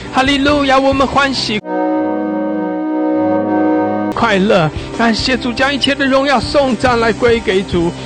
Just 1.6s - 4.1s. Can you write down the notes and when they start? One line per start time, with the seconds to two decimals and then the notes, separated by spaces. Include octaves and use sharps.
1.61 F#3 B3 D#4
1.92 G#2
2.21 F#3
2.51 F#3
2.81 F#3
3.11 G#2
3.40 F#3 B3 D#4
3.70 G#2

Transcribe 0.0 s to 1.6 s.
哈利路亚，我们欢喜。